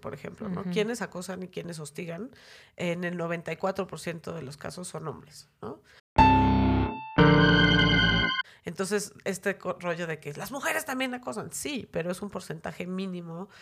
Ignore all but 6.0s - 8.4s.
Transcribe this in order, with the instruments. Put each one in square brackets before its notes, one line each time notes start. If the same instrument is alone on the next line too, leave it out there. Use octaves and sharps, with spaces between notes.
[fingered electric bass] C2 G2 C4 [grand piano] A5
[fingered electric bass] A1 F3 [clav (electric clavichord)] D3 A#4 [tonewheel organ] C6 F#6 G6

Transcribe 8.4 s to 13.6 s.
Entonces, este rollo de que las mujeres también acosan, sí, pero es un porcentaje mínimo